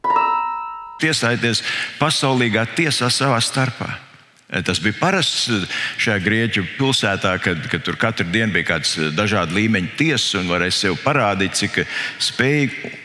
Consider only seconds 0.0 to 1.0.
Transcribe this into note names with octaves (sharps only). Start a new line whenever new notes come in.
B5
A#5
E6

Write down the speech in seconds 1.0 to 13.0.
tiesājaties pasaulīgā tiesā savā starpā? Tas bija parasts šajā grieķu pilsētā, kad, kad tur katru dienu bija kāds dažādu līmeņu tiesas un varēja sev parādīt, cik spējīgi